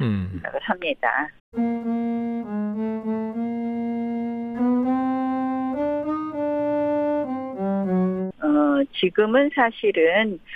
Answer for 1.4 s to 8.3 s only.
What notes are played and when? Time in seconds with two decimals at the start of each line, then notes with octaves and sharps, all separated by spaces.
1.55 A#3
1.84 A#3
2.45 G#3
2.75 A3
3.05 A3
3.35 A#3
4.55 B3
4.85 C4
5.75 D4
6.05 D#4
6.35 D4
7.26 C4
7.55 G3
7.86 F#3